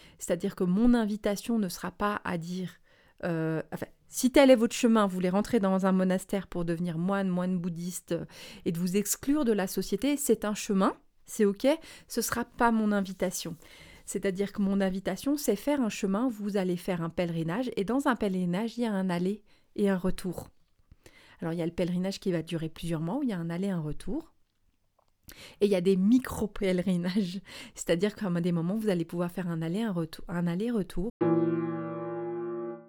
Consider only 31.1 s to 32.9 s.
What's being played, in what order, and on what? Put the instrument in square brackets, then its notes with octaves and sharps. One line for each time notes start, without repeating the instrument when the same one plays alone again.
[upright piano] A#2 E3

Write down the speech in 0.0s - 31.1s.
C'est-à-dire que mon invitation ne sera pas à dire... Euh, si tel est votre chemin, vous voulez rentrer dans un monastère pour devenir moine, moine bouddhiste et de vous exclure de la société, c'est un chemin, c'est ok, ce sera pas mon invitation. C'est-à-dire que mon invitation, c'est faire un chemin, vous allez faire un pèlerinage, et dans un pèlerinage, il y a un aller et un retour. Alors il y a le pèlerinage qui va durer plusieurs mois, où il y a un aller et un retour. Et il y a des micro-pèlerinages, c'est-à-dire qu'à des moments, vous allez pouvoir faire un aller-retour aller